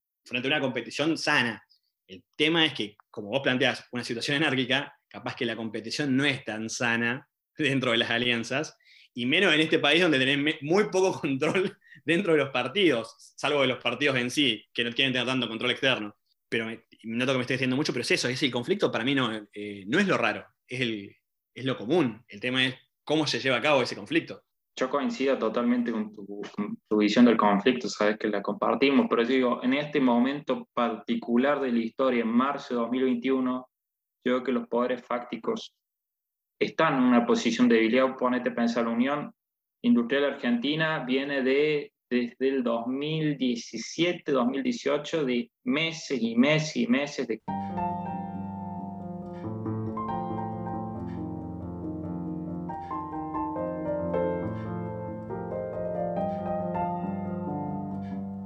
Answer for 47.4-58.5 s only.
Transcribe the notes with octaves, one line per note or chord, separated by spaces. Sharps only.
G2 G5 A#5
F3
F5 A5
F3
G5 A#5
G2
G2
F3
G2
F3
F3
A2
A2
A2
C6
F3 G5 A#5
A2
G5 A#5
F3
G5 A#5
A2
F2
D#3
F2
F2
D#3
F2
D#3
F2
F2 G5 A#5
D#3 A5 C6
D#3 G5 A#5
D#3 A5 C6
F2 C5 D#5
D#3
A#4 D5
F2
A4 C5
D#3
A2
F3
F3
A2
F3 G4 A#4
F3 C5 D#5
F3 C5 D#5
D#5
F3 D5 F5
G2 D#5 G5
F3
D#5 G5
F3
F5 A5
F3
G2
F3
D3
G2
G2
G2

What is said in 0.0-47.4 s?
frente a una competición sana. El tema es que, como vos planteas una situación anárquica, capaz que la competición no es tan sana dentro de las alianzas, y menos en este país donde tenés muy poco control dentro de los partidos, salvo de los partidos en sí, que no quieren tener tanto control externo pero noto que me estoy diciendo mucho, pero es eso, es el conflicto para mí no, eh, no es lo raro, es, el, es lo común. El tema es cómo se lleva a cabo ese conflicto. Yo coincido totalmente con tu, visión del conflicto, sabes que la compartimos, pero digo, en este momento particular de la historia, en marzo de 2021, yo creo que los poderes fácticos están en una posición de debilidad. Ponete a pensar, la Unión Industrial Argentina viene de desde el 2017, 2018, de meses y meses y meses de